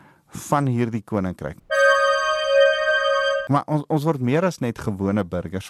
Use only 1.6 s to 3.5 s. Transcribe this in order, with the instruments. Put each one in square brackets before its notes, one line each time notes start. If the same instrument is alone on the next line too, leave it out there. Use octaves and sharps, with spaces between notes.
[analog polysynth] C#5 D#5 G6